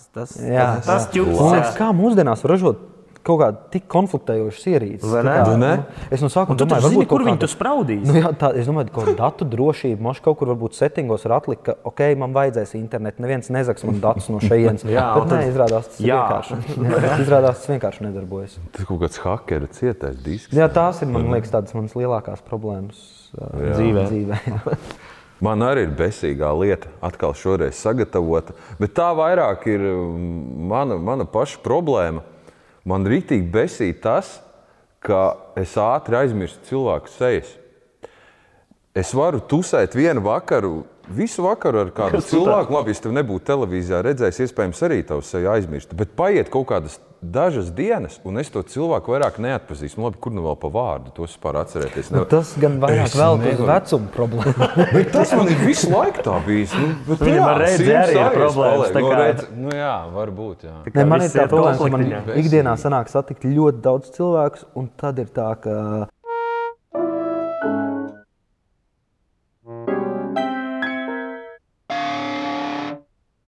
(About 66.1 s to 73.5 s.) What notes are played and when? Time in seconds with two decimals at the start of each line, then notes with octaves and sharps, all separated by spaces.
66.27 A#4
66.95 G#1 E4 F4 D5 E5
67.61 G#2 C#4 A4 F#6
69.65 A#2
69.87 B2 G3 G#3 C#4 G4
70.36 C4 E5 G5 G6 B6
70.82 G#6 C#7
71.08 A#4
71.91 D3 F5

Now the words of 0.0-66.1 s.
tas, Jā, tas, tas jā. Man liekas, kā mūsdienās ražot kaut kāda tik konfliktējoša ierīce. Vai ne? Kā, Vai ne? nu, Es no sākuma Tu domāju, zini, kur kaut viņi kāda- tu spraudīs. Nu, jā, tā, es domāju, ka datu drošība mums kaut kur varbūt settingos var atlikt, ka ok, man vajadzēs internetu. Neviens nezags man datus no šejienes. Jā, Bet nē, izrādās tas ir Jā. vienkārši. Jā, izrādās tas vienkārši nedarbojas. Tas kaut kāds hackera cietais disks. Jā, tās ir, man liekas, tādas manas lielākās problēmas uh, Dzīvē. dzīvē. jā. Man arī ir besīgā lieta, atkal šoreiz sagatavota. Bet tā vairāk ir mm, mana, mana paša problēma. Man rītīgi besīja tas, ka es ātri aizmirstu cilvēku sejas. Es varu tusēt vienu vakaru, visu vakaru ar kādu cilvēku. Labi, es tev nebūtu televīzijā redzējis, iespējams, arī tavu seju aizmirstu. Bet paiet kaut kādas dažas dienas, un es to cilvēku vairāk neatpazīstu. Nu, Labi, kur nu vēl pa vārdu? To vispār atcerēties. Nu, tas gan vairāk vēl nevaru. vecuma problēmu. Bet tas man ir visu laiku tā bijis. Nu, bet, Viņam jā, ar redzi arī ir problēmas, Nu, kā- redz, nu, jā, varbūt. Jā. Ne, man ir tā problēma, ka man konfliktiņā. ikdienā sanāk satikt ļoti daudz cilvēku, un tad ir tā, ka